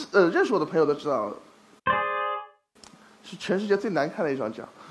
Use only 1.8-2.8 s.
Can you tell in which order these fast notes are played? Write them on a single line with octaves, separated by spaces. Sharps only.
C5 D5 G#4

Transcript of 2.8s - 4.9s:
是全世界最难看的一双脚，